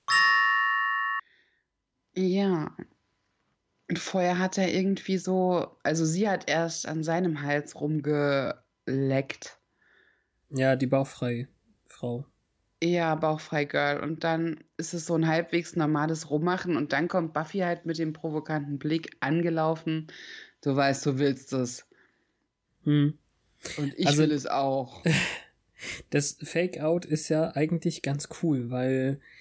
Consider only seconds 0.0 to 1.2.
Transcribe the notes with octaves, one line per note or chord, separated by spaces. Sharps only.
C#6 E6 A6 A#6 F7